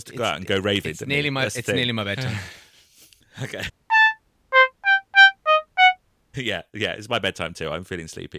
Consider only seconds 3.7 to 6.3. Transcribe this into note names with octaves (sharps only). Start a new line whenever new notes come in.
A5
C5
G5
G5
D#5
F#5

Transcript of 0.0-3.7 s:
to go out and go raving. It's nearly my. That's It's nearly my bedtime. Okay,